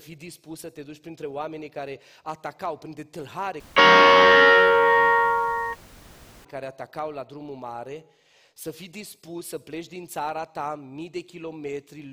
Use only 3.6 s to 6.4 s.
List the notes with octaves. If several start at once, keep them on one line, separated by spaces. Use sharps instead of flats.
A#4 C#5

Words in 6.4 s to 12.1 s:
care atacau la drumul mare, să fii dispus să pleci din țara ta mii de kilometri,